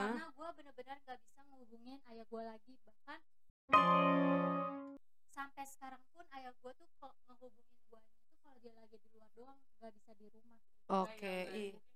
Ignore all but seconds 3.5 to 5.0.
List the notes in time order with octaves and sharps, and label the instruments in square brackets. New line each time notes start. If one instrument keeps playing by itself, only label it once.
[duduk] F3 [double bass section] C#4 [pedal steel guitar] D5 D#5 [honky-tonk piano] C6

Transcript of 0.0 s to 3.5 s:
karena gue bener-bener nggak bisa ngehubungin ayah gue lagi. Bahkan